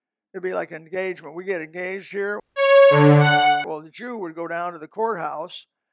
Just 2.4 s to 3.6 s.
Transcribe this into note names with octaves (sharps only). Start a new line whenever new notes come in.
C#5
D3
F#5